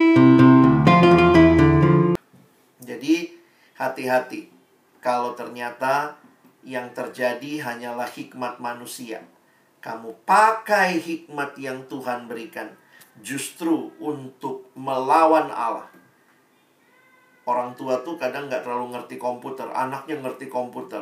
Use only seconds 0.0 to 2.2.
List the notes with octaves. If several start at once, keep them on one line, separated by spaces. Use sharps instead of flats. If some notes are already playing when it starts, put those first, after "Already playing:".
Already playing: E4
C3
C3
D2
F3 F4
F4
E2
F4
E2 E4
D3
F3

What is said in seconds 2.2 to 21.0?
Jadi hati-hati kalau ternyata yang terjadi hanyalah hikmat manusia. Kamu pakai hikmat yang Tuhan berikan justru untuk melawan Allah orang tua tuh kadang nggak terlalu ngerti komputer anaknya ngerti komputer